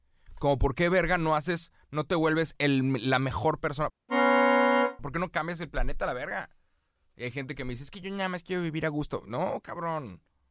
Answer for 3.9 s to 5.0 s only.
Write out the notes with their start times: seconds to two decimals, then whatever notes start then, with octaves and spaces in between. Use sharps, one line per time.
4.11 B3 C#4 A#5 C6 C#6 F6